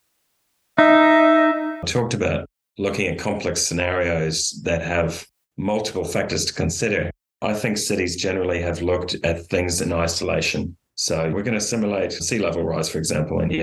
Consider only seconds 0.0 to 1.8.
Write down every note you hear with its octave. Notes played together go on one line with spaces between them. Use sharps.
D#4 E5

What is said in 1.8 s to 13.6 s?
talked about looking at complex scenarios that have multiple factors to consider. I think cities generally have looked at things in isolation. So we're going to simulate sea level rise, for example, and you